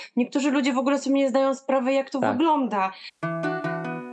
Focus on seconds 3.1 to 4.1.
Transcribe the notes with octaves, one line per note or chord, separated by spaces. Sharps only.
E3
D4 F#4
E3 F#4
B3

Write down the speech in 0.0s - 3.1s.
Niektórzy ludzie w ogóle sobie nie zdają sprawy, jak to tak. wygląda.